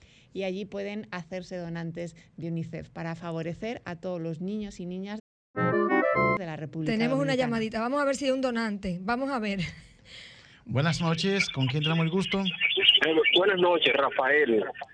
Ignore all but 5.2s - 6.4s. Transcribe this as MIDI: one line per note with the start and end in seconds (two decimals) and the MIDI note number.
5.57 5.70 44
5.57 5.70 47
5.57 5.70 53
5.57 5.70 54
5.57 5.70 60
5.72 5.84 56
5.72 5.84 65
5.72 5.84 74
5.89 5.99 55
5.89 5.99 60
5.89 5.99 63
5.89 5.99 64
5.89 5.99 66
6.02 6.12 72
6.02 6.12 74
6.02 6.12 76
6.15 6.34 38
6.15 6.34 48
6.15 6.34 55
6.15 6.34 65
6.15 6.34 76
6.15 6.34 84